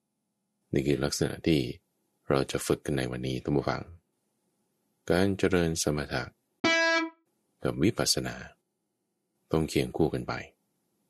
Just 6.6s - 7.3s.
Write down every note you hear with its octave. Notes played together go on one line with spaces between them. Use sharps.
E4